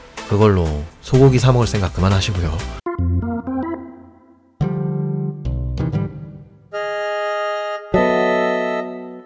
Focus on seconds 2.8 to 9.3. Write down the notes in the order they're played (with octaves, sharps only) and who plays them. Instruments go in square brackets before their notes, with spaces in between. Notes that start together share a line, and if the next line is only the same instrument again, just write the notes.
[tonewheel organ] F4
F2
A#3
C4
E4
[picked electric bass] D3 F3 G3
B1
D#2 C3 D#3 E3
G#2 D3 E3 G3
[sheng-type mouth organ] G#4 D#5 F6
[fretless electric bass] F#3 B3 [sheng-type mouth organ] A4 D#5 E5